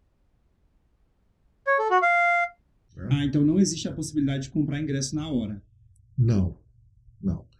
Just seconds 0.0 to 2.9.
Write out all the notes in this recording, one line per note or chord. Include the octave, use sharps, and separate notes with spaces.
C#5
A4
F#4
F5